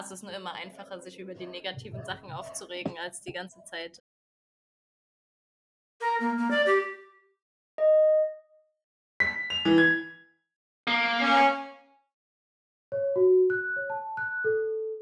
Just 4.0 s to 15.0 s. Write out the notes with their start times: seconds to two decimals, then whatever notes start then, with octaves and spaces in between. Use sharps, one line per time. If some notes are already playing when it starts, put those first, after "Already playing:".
6.01 A#4
6.20 A#3
6.38 A#3
6.51 D5
6.66 G4
7.78 D#5
9.20 B6
9.50 F7
9.65 E3
9.78 G#6
10.87 A#3
11.20 C#4
12.92 C#5
13.16 F#4
13.50 F#6
13.76 C#5
13.90 A5
14.17 F#6
14.44 A4